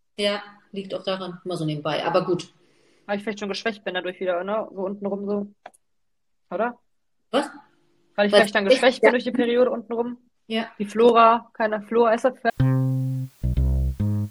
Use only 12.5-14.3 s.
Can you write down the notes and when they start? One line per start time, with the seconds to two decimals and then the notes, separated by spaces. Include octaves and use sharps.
12.60 C3
13.43 B1
13.57 C2
14.00 G#2